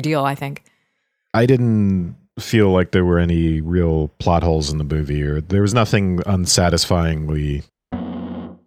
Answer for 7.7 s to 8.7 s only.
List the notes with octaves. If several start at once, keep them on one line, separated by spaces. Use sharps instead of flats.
F2 F#3 A#3 B3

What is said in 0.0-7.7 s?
deal, I think. I didn't feel like there were any real plot holes in the movie or there was nothing unsatisfyingly